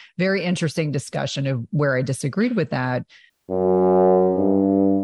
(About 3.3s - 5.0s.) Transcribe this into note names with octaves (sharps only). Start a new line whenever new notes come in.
F#2
G2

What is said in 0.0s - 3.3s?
very interesting discussion of where I disagreed with that.